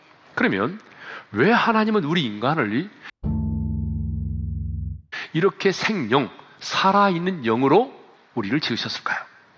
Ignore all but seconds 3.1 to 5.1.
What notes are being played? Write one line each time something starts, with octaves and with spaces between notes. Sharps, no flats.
C#2 F#2 D#3 A3